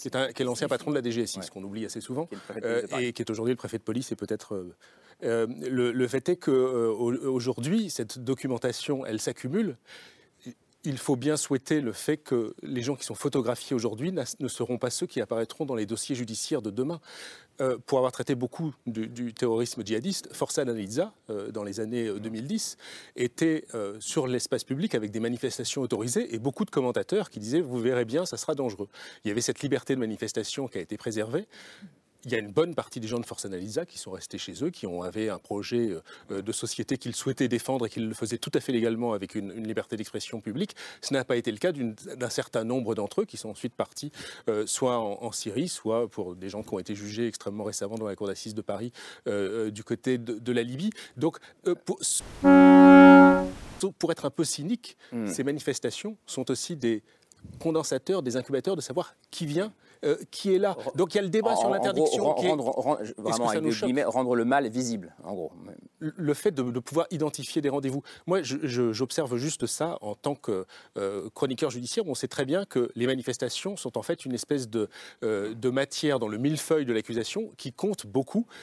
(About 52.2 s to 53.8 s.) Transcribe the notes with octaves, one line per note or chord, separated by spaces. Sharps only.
F#3 C#4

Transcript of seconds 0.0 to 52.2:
Qui est, l'ancien patron de la DGSI, ce qu'on oublie assez souvent, euh, et qui est aujourd'hui le préfet de police et peut-être. le, le, fait est qu'aujourd'hui, cette documentation, elle s'accumule il faut bien souhaiter le fait que les gens qui sont photographiés aujourd'hui ne seront pas ceux qui apparaîtront dans les dossiers judiciaires de demain. Euh, pour avoir traité beaucoup du, terrorisme djihadiste, Forza Analiza, euh, dans les années 2010, euh, était sur l'espace public avec des manifestations autorisées et beaucoup de commentateurs qui disaient Vous verrez bien, ça sera dangereux. Il y avait cette liberté de manifestation qui a été préservée il y a une bonne partie des gens de Force Analysa qui sont restés chez eux, qui ont avaient un projet euh, de société qu'ils souhaitaient défendre et qu'ils le faisaient tout à fait légalement avec une, liberté d'expression publique. Ce n'a pas été le cas d'un certain nombre d'entre eux qui sont ensuite partis euh, soit en, Syrie, soit pour des gens qui ont été jugés extrêmement récemment dans la cour d'assises de Paris euh, du côté de, la Libye. Donc, pour,